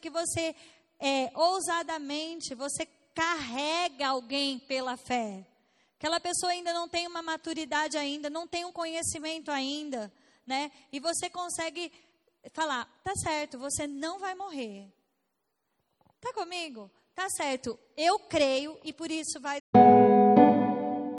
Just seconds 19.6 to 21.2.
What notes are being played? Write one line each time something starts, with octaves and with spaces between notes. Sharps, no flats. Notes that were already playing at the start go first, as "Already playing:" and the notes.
G#3 B3
B3 D4